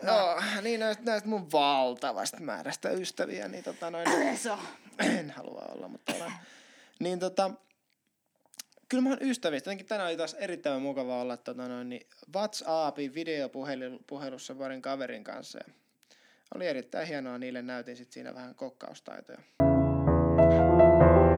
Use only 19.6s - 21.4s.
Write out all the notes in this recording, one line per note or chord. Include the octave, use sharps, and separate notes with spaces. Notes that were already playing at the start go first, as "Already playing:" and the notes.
Already playing: E2 C#3 E5
C#3
E2
E2 E5
F5
F3
E5
E2 C5
G4